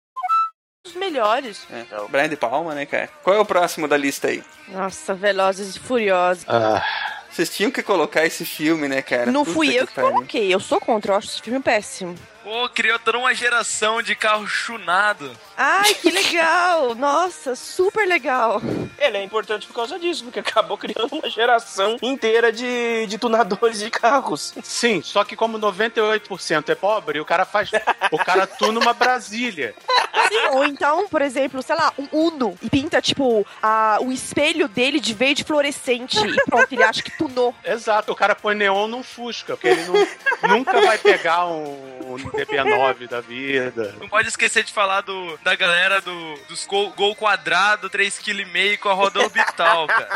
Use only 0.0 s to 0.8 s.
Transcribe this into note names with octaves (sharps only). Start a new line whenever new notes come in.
C6
F#5
E6